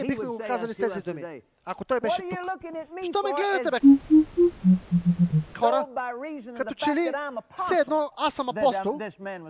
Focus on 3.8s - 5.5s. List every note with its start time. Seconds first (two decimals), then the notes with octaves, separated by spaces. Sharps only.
3.83 C#4
4.11 D#4
4.37 F4
4.64 F#3
4.91 F3
5.05 F3
5.18 F3
5.32 D#3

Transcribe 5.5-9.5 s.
хора? Като че ли все едно аз съм апостол,